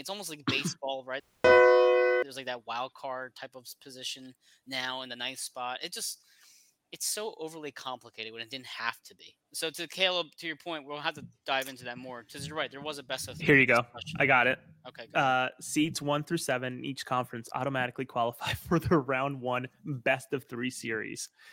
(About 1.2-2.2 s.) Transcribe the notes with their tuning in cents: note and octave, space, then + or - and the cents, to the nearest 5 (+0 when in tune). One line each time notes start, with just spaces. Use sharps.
F#4 -35 B4 +20 D#5 +0